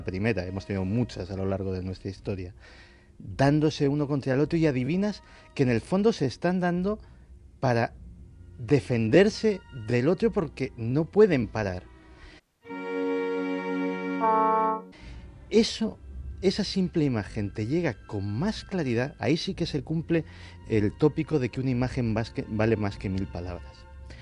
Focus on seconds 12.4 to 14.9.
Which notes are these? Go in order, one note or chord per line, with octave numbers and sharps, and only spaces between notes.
F#3 C#4 A#4
A3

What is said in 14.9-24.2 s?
Eso esa simple imagen te llega con más claridad, ahí sí que se cumple el tópico de que una imagen vale más que mil palabras.